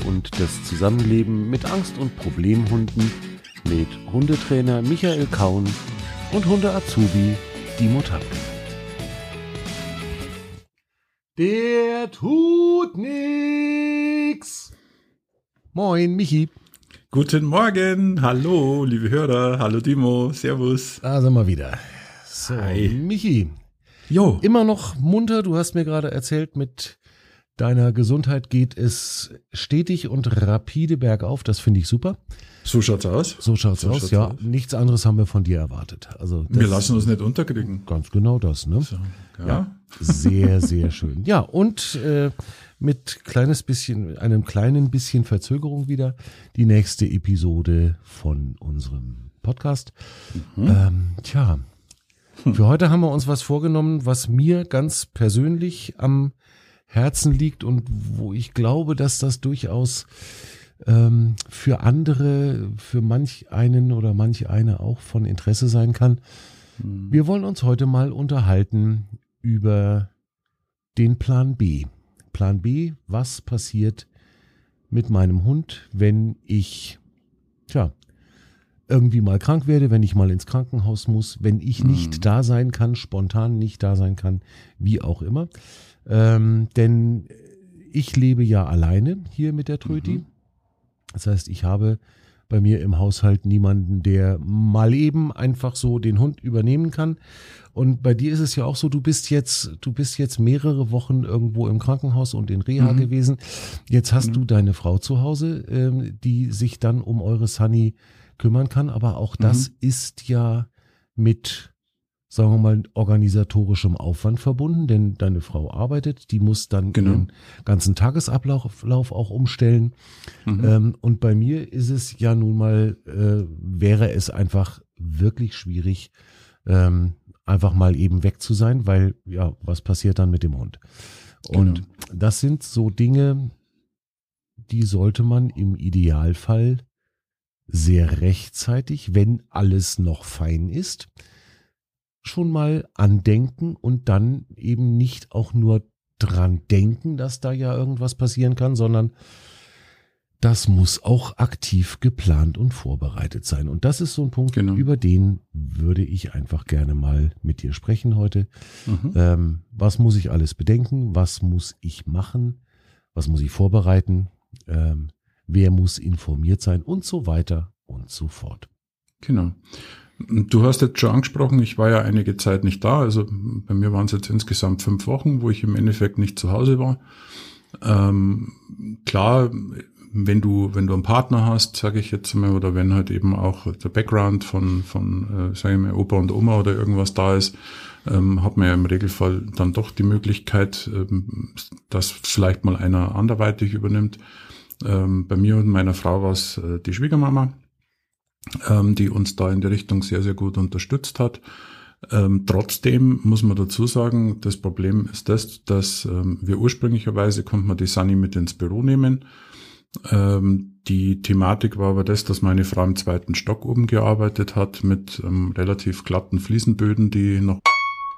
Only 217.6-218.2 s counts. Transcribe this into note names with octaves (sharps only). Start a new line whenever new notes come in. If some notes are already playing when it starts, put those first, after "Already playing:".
C#6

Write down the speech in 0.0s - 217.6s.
und das Zusammenleben mit Angst- und Problemhunden mit Hundetrainer Michael Kaun und Hunde-Azubi Dimo Tapke. Der tut nix. Moin, Michi. Guten Morgen, hallo, liebe Hörer, hallo Dimo, servus. Da sind wir wieder. So, Hi. Michi, Jo, immer noch munter. Du hast mir gerade erzählt, mit deiner Gesundheit geht es stetig und rapide bergauf. Das finde ich super. so schaut's aus. So schaut's So aus. schaut's ja, aus. nichts anderes haben wir von dir erwartet. Also Wir lassen uns nicht unterkriegen. ganz genau das, ne? So, ja. Ja, sehr, sehr schön. Ja, und äh, mit kleines bisschen, einem kleinen bisschen Verzögerung wieder die nächste Episode von unserem Podcast. Ähm, tja, für heute haben wir uns was vorgenommen, was mir ganz persönlich am Herzen liegt und wo ich glaube, dass das durchaus ähm, für andere, für manch einen oder manch eine auch von Interesse sein kann. Wir wollen uns heute mal unterhalten über den Plan B. Plan B, was passiert mit meinem Hund, wenn ich, tja, irgendwie mal krank werde, wenn ich mal ins Krankenhaus muss, wenn ich nicht da sein kann, spontan nicht da sein kann, wie auch immer. Ähm, denn ich lebe ja alleine hier mit der Tröti. Das heißt, ich habe bei mir im Haushalt niemanden, der mal eben einfach so den Hund übernehmen kann. Und bei dir ist es ja auch so, du bist jetzt, du bist jetzt mehrere Wochen irgendwo im Krankenhaus und in Reha Mhm. gewesen. Jetzt hast du deine Frau zu Hause, ähm, die sich dann um eure Sunny kümmern kann. Aber auch das ist ja mit, sagen wir mal, organisatorischem Aufwand verbunden, denn deine Frau arbeitet, die muss dann Genau. ihren ganzen Tagesablauf Lauf auch umstellen. Mhm. Ähm, und bei mir ist es ja nun mal, äh, wäre es einfach wirklich schwierig, ähm, einfach mal eben weg zu sein, weil ja, was passiert dann mit dem Hund? Und Genau. das sind so Dinge, die sollte man im Idealfall sehr rechtzeitig, wenn alles noch fein ist, schon mal andenken und dann eben nicht auch nur dran denken, dass da ja irgendwas passieren kann, sondern das muss auch aktiv geplant und vorbereitet sein. Und das ist so ein Punkt, Genau. über den würde ich einfach gerne mal mit dir sprechen heute. Mhm. Ähm, was muss ich alles bedenken? Was muss ich machen? Was muss ich vorbereiten? Ähm, wer muss informiert sein? Und so weiter und so fort. Genau. Du hast jetzt schon angesprochen, ich war ja einige Zeit nicht da. Also bei mir waren es jetzt insgesamt fünf Wochen, wo ich im Endeffekt nicht zu Hause war. Ähm, klar, wenn du, wenn du einen Partner hast, sage ich jetzt mal, oder wenn halt eben auch der Background von, von äh, sage ich mal, Opa und Oma oder irgendwas da ist, ähm, hat man ja im Regelfall dann doch die Möglichkeit, ähm, dass vielleicht mal einer anderweitig übernimmt. Ähm, bei mir und meiner Frau war es äh, die Schwiegermama ähm, die uns da in die Richtung sehr, sehr gut unterstützt hat. Ähm, trotzdem muss man dazu sagen, das Problem ist das, dass ähm, wir ursprünglicherweise konnten wir die Sunny mit ins Büro nehmen. Ähm, die Thematik war aber das, dass meine Frau im zweiten Stock oben gearbeitet hat mit ähm, relativ glatten Fliesenböden, die nach